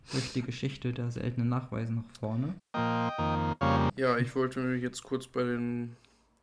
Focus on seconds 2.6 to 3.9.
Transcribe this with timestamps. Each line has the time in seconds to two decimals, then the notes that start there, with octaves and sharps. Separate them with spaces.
2.74 A#2 F3 A#3 D#5 G5
3.18 F2 D#3 A#3
3.61 F2 C#3 G3 A#3 C#5 F5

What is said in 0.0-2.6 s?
durch die Geschichte der seltenen Nachweise nach vorne.